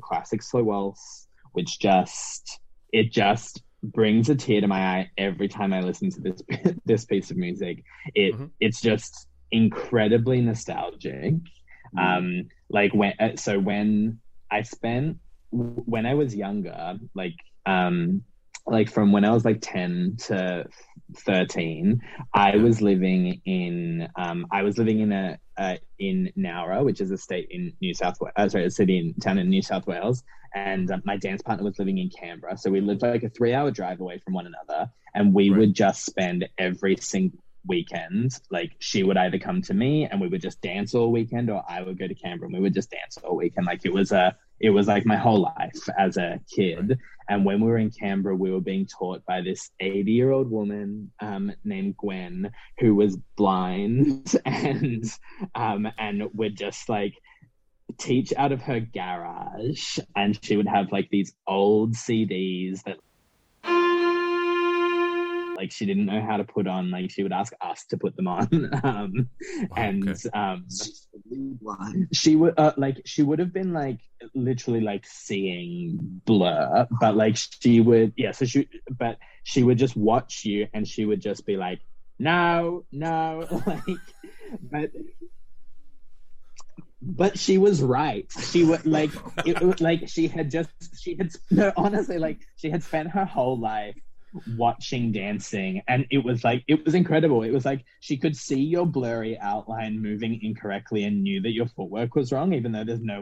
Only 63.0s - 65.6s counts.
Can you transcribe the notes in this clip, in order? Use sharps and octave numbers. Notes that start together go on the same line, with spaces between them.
F4
F4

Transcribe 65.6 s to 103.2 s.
like she didn't know how to put on like she would ask us to put them on um, Wow, and okay. um, she would uh, like she would have been like literally like seeing blur but like she would yeah so she but she would just watch you and she would just be like no no like but but she was right. She would like it was like she had just she had no honestly like she had spent her whole life watching dancing and it was like it was incredible. It was like she could see your blurry outline moving incorrectly and knew that your footwork was wrong even though there's no